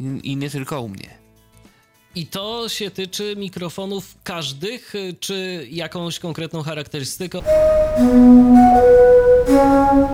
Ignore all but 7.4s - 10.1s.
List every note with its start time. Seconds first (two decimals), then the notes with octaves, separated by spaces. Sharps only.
7.46 D#5
7.97 B3
8.54 F#5
8.74 B4
9.48 C#4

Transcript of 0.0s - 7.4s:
I, nie tylko u mnie. I to się tyczy mikrofonów każdych, czy jakąś konkretną charakterystykę